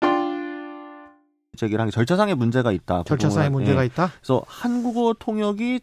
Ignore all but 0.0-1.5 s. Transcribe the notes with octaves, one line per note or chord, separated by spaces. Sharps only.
D4 F4 G5 C6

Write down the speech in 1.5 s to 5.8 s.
제기를 한게 절차상의 문제가 있다. 절차상의 구금을- 문제가 예. 있다. 그래서 한국어 통역이